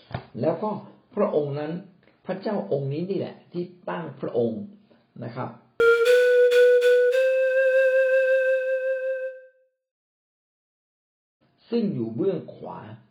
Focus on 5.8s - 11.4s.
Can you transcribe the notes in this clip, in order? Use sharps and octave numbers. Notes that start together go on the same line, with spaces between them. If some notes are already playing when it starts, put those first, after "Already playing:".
Already playing: A#4
B4
B4
B4
C5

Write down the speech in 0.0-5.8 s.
แล้วก็พระองค์นั้นพระเจ้าองค์นี้นี่แหละ ที่ตั้งพระองค์นะครับ